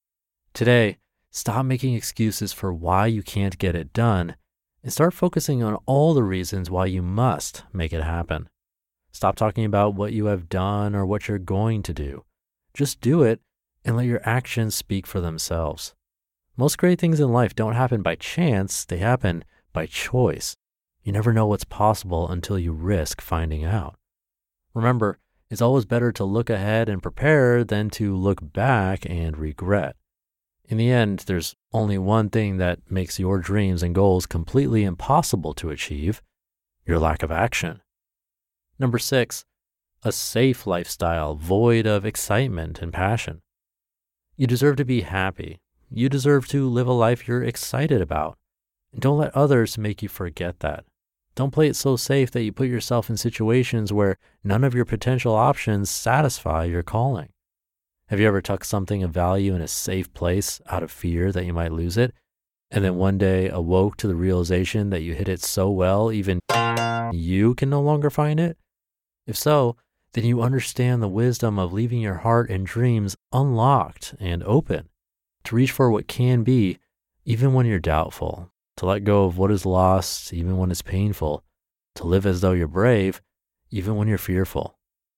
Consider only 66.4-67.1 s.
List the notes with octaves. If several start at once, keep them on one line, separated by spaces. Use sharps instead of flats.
A#2 F3 F5
F5